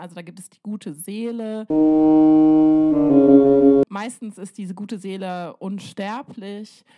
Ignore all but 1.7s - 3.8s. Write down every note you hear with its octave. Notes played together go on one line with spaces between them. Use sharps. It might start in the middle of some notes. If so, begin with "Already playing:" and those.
Already playing: D#3
D3
C#3
C#3
C#3
C#3